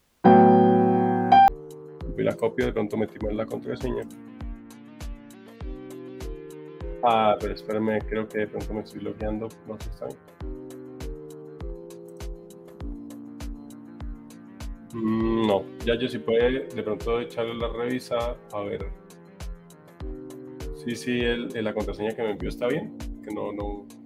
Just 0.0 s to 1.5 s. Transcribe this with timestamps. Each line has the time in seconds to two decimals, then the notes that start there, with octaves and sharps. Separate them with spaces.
0.24 A2 F#3 B3 G5
1.32 G5